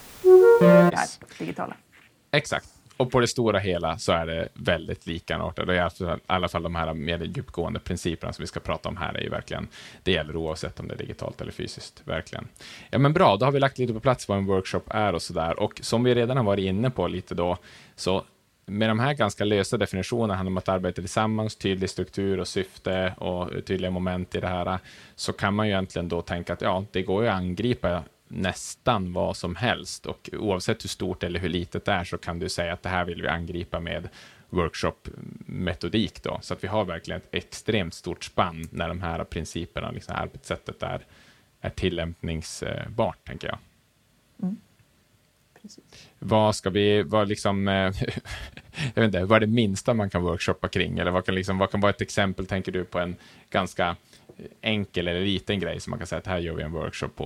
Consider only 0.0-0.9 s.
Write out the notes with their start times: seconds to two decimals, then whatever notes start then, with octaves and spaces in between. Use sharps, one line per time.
0.23 F#4
0.40 A#4
0.61 F3 D5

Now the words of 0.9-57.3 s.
vi här, digitala. Exakt. Och på det stora hela så är det väldigt likartat. I alla fall de här mer djupgående principerna som vi ska prata om här är ju verkligen, det gäller oavsett om det är digitalt eller fysiskt, verkligen. Ja men bra, då har vi lagt lite på plats vad en workshop är och sådär. Och som vi redan har varit inne på lite då, så med de här ganska lösa definitionerna handlar om att arbeta tillsammans, tydlig struktur och syfte och tydliga moment i det här, så kan man ju egentligen då tänka att ja, det går ju att angripa nästan vad som helst och oavsett hur stort eller hur litet det är så kan du säga att det här vill vi angripa med workshop-metodik då, så att vi har verkligen ett extremt stort spann när de här principerna, liksom arbetssättet är, är tillämpningsbart, tänker jag. Mm. Vad ska vi, vad liksom, eh, jag vet inte, vad är det minsta man kan workshoppa kring? Eller vad kan, liksom, vad kan vara ett exempel, tänker du, på en ganska enkel eller liten grej som man kan säga att här gör vi en workshop på